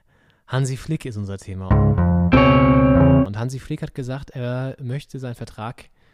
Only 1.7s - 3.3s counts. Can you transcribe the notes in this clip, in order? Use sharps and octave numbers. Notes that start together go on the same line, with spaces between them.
C#2 G#2
F2
C#2 B2 C4 C#5
E2 C#3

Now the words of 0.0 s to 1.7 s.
Hansi Flick ist unser Thema.